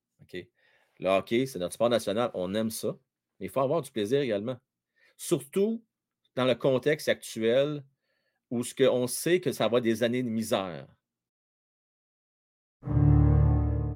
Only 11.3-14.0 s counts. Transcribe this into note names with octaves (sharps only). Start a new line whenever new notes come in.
D2 A2 D3 D#3